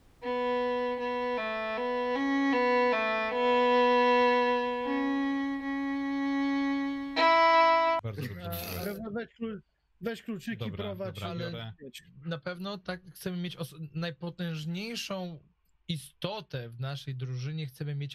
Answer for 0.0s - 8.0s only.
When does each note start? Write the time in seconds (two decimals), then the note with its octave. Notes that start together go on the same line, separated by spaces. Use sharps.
0.22 B3
0.99 B3
1.37 A3
1.77 B3
2.15 C#4
2.53 B3
2.92 A3
3.30 B3
4.84 C#4
5.62 C#4
7.16 E4